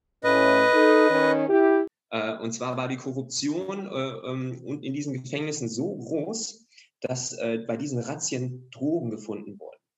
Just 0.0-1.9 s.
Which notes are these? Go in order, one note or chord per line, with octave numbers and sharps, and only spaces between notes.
A2 C#4 B4 D#5
D#4 A4
D#3 C#4 D#4
E4 G4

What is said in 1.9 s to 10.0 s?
Äh, und zwar war die Korruption äh, ähm, in diesen Gefängnissen so groß, dass äh, bei diesen Razzien Drogen gefunden wurden.